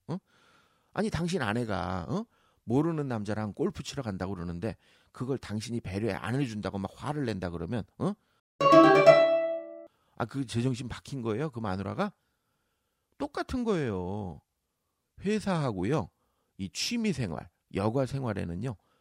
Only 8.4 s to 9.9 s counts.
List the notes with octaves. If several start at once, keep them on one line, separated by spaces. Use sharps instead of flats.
C#5
E4
G4
D5
E5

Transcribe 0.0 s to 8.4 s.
어? 아니 당신 아내가 어? 모르는 남자랑 골프 치러 간다고 그러는데 그걸 당신이 배려 안 해준다고 막 화를 낸다 그러면 어?